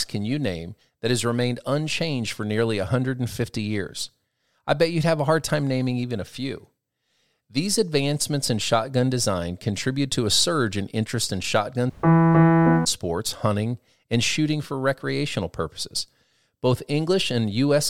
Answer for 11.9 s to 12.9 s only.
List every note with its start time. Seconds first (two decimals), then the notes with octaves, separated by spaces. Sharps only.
12.03 E3
12.34 E3
12.66 B3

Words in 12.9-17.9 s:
sports, hunting, and shooting for recreational purposes. Both English and U.S.